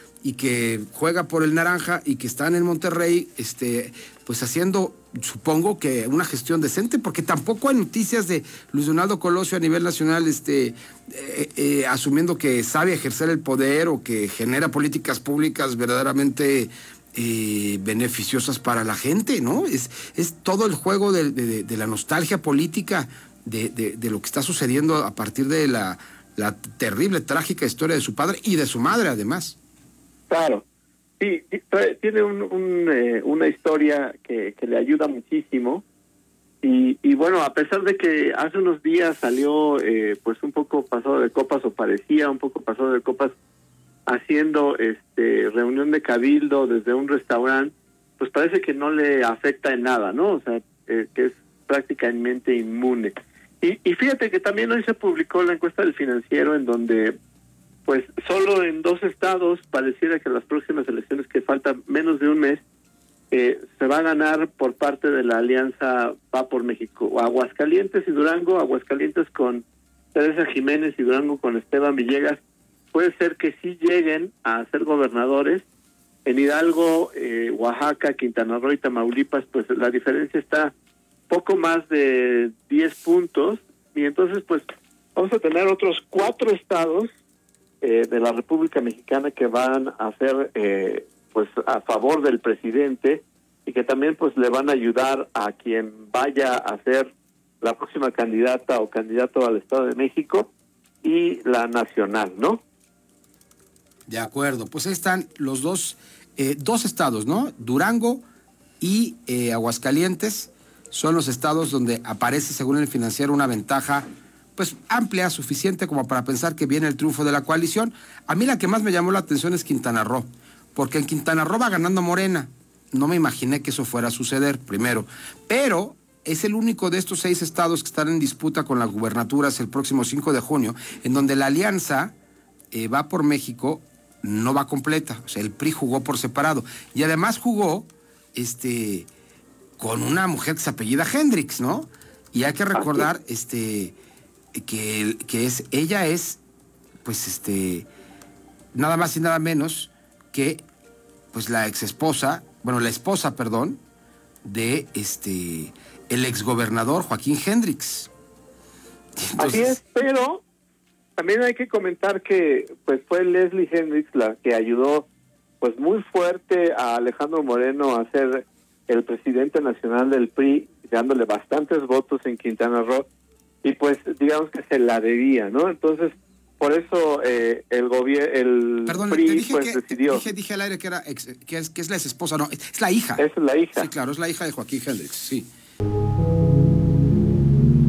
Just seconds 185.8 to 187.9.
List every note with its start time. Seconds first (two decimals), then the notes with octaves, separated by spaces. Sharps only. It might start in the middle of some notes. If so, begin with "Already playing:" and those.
Already playing: G#2 G#4
185.96 C#2
186.18 E3
186.42 C#3
186.65 C#2
186.89 C#3
187.12 C#2
187.35 D#2
187.57 D#2